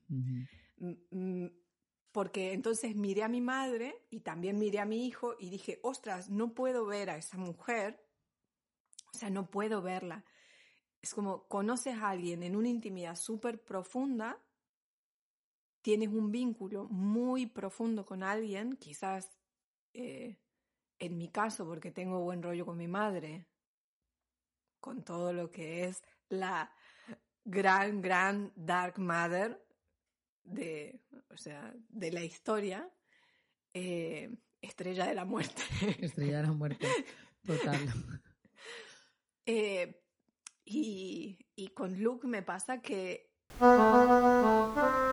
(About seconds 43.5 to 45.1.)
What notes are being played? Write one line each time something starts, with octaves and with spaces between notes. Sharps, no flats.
B3
A3
B3
B3
B3
A3
D4
C4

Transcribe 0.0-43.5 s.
Mm. Mm, mm, Porque entonces miré a mi madre y también miré a mi hijo y dije, ostras, no puedo ver a esa mujer, o sea, no puedo verla. Es como conoces a alguien en una intimidad súper profunda, tienes un vínculo muy profundo con alguien, quizás eh, en mi caso, porque tengo buen rollo con mi madre, con todo lo que es la gran, gran Dark Mother de, o sea, de la historia, eh, Estrella de la Muerte. Estrella de la Muerte, total. Eh, y, y, con Luke me pasa que,